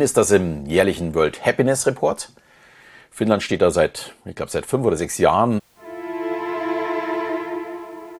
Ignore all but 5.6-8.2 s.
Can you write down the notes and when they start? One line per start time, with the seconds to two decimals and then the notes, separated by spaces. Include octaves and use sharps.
5.80 E4 F4 A4